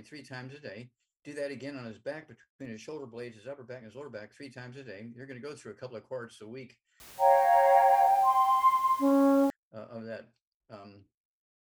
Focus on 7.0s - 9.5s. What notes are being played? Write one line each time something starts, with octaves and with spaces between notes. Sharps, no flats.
C#5 F5 G5 A#5
C6
C#4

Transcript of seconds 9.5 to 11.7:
uh, of that um,